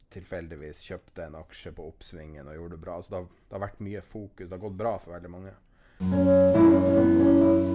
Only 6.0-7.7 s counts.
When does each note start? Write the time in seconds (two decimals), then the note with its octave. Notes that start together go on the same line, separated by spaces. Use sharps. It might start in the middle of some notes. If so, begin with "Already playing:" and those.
Already playing: F#2 F#3
6.12 C#4
6.54 F#2 E3 G#3 E4
6.66 C#4
6.86 C#4
6.97 B3
7.19 C#4
7.41 E4